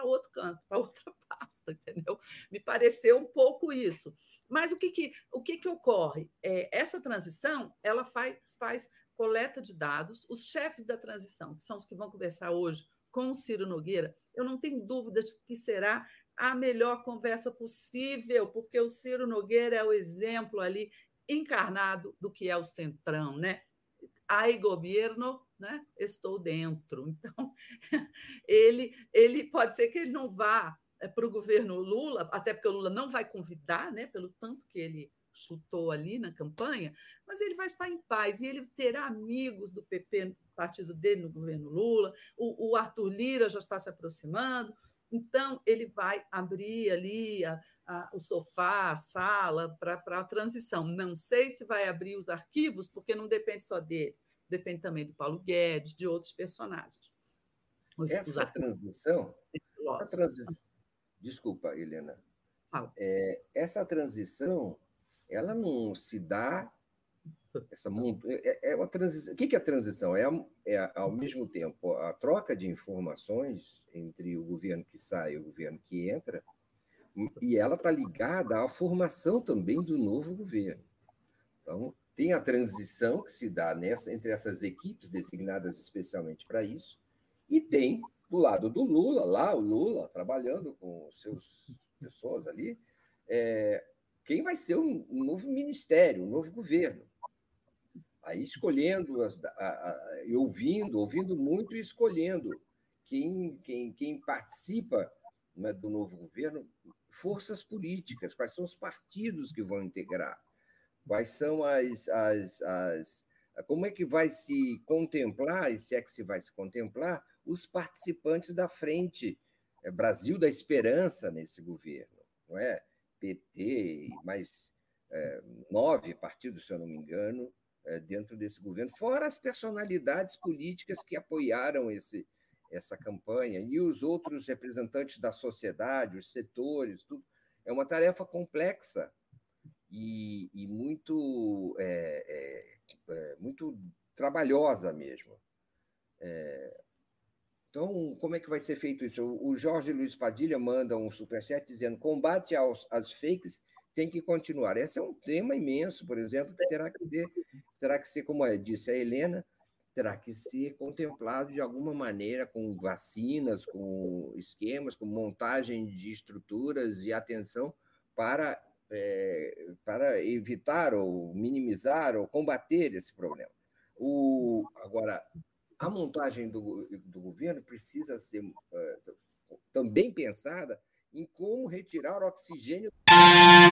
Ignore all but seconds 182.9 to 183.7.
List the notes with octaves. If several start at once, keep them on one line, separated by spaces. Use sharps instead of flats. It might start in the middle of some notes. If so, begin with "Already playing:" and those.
F4 A5